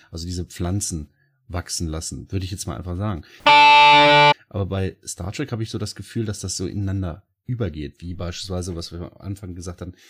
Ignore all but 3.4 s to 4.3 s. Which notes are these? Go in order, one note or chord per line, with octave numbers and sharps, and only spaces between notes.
D4 A4